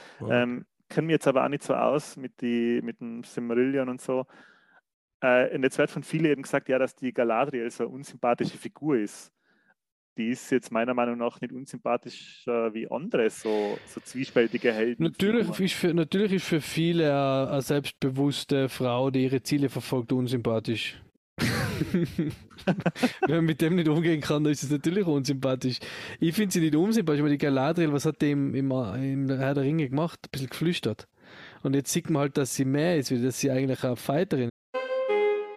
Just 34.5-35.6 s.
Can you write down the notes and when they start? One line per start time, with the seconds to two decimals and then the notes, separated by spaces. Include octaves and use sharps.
34.74 C5
35.09 G#4